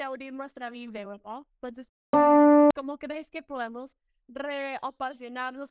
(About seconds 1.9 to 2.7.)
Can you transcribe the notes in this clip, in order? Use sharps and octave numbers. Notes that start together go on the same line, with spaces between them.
D4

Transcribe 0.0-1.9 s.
abrir nuestra Biblia, ¿verdad? Entonces,